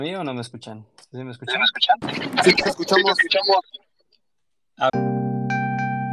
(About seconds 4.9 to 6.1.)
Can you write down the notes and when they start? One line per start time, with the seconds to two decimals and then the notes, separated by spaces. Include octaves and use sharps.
4.93 C3 G3 A#3 G5
5.50 G5
5.79 G5